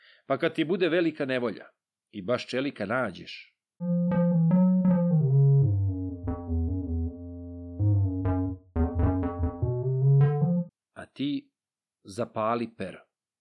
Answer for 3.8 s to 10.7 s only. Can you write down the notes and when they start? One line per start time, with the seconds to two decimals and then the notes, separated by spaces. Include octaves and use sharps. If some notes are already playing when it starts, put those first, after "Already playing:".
Already playing: F3
4.11 F3
4.31 E3
4.51 F#3
4.85 F#3
4.91 F3
5.11 D#3
5.21 C3
5.30 C#3
5.62 G#2
5.70 G2
5.88 F#2
6.09 F2
6.27 F2
6.47 E2
6.68 F#2
6.81 F2
6.86 E2
7.06 F2
7.79 G#2
7.92 G2
8.05 F#2
8.25 F#2
8.76 E2
8.83 F2
8.99 F2
9.03 F#2
9.23 F2
9.43 F2
9.62 B2
9.82 C3
10.02 C#3
10.21 D3
10.41 F3